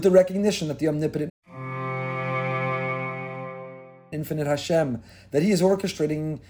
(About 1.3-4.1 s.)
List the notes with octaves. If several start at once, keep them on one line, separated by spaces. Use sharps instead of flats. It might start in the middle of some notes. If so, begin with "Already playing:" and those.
C3 F3